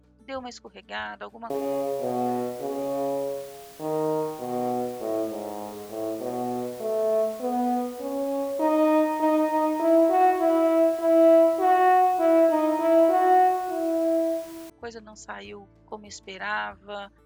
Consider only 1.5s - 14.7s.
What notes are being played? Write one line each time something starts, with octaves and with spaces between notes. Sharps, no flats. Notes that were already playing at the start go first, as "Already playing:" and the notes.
Already playing: C#3
B2
C#3
D#3
B2
A2
G#2
A2
B2
A3
B3
C#4
D#4
D#4
D#4
E4
F#4
E4
E4
F#4
E4
D#4
E4
F#4
E4